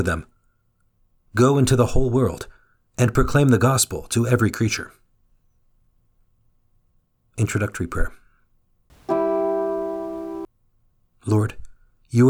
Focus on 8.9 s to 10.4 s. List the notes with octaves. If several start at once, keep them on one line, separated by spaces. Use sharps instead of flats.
G3 E4 G4